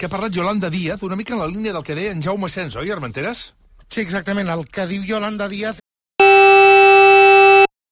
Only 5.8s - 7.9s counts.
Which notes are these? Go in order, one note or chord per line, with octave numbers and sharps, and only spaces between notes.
G4 E6